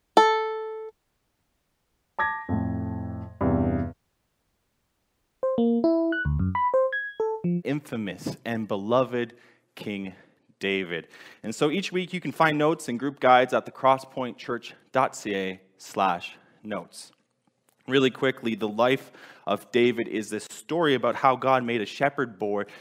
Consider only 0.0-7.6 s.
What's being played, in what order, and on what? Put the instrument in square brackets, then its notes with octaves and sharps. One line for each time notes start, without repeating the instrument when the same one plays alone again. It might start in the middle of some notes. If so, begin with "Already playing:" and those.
[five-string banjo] A4
[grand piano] A5 D6 G#6 A#6
F2 A2
E2 G2 C3
[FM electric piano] C5
A#3
E4
F#6
D2
F#2
B5
C5
G#6
A4
F3